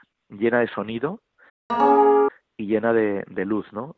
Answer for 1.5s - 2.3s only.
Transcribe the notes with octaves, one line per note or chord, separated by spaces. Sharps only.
A#3
C#4 G#4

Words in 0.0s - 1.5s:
llena de sonido